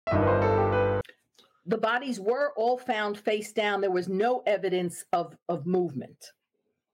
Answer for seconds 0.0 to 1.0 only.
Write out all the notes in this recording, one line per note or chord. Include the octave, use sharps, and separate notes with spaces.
E5
G1 G2 D#3 D#5
B4
C5
A4
G4
B4